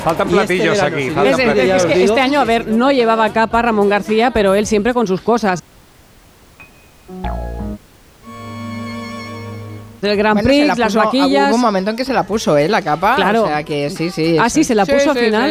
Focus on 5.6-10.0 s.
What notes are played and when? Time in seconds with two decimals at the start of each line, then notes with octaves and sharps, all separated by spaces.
6.60 D#7
7.08 F#3
7.24 A#1 E5 F5 G#5
7.59 G#2
8.25 G#2 A#3 D5 C#6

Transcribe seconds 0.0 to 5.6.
Faltan Y este platillos verano, aquí, si faltan Dios Es, que este año, a ver, no llevaba capa Ramón García, pero él siempre con sus cosas.